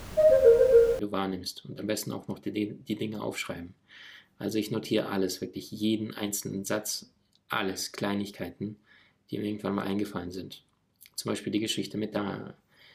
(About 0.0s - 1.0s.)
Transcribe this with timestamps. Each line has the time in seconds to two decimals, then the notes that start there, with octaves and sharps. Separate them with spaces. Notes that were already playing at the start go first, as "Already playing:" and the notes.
0.17 D#5
0.31 C5
0.44 A#4
0.58 C5
0.72 A#4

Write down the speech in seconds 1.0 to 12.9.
du wahrnimmst und am besten auch noch die, die Dinge aufschreiben. Also ich notiere alles, wirklich jeden einzelnen Satz, alles, Kleinigkeiten, die mir irgendwann mal eingefallen sind. Zum Beispiel die Geschichte mit der